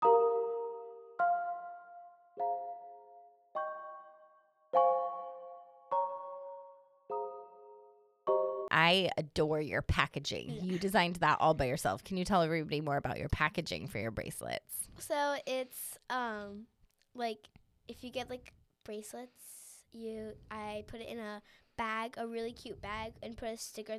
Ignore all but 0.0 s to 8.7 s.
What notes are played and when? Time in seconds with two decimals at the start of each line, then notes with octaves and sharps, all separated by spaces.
0.02 G4 A#4 F5 A#5 D#6
1.19 F5 C6 F6
2.37 G#4 C5 F5 A#5
3.55 D#5 G5 C#6 G6
4.73 C5 F5 G#5 C#6
5.92 C#5 G5 A#5 C#6
7.10 G#4 C5 F5 A#5 D#6
8.27 G4 C5 D#5 A#5 C#6